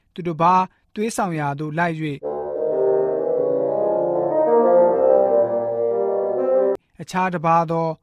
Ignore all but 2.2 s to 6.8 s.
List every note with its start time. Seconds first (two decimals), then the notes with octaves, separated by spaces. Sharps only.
2.22 D2
2.38 D2
2.54 D#3
2.70 C3
2.86 D#2
3.02 D#2
3.17 E3
3.35 C#3
3.49 G2
3.65 G#3
3.81 F3
3.98 D3
4.14 A2
4.30 D#4
4.45 A#3
4.62 F3
4.77 C2
4.93 C4
5.09 G3
5.25 A#2
5.41 A#2
5.58 A#2
5.74 A#3
5.88 G3
6.05 B2
6.21 B2
6.36 C4
6.53 G3